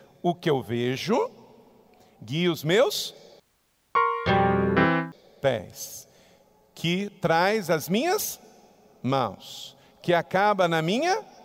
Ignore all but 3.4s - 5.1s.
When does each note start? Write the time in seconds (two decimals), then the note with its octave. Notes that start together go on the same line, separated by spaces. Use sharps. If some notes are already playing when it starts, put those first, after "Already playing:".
3.95 A#4 C6 C#6
4.26 F2 B2 G3
4.77 E3 C4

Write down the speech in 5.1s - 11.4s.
pés que traz as minhas mãos, que acaba na minha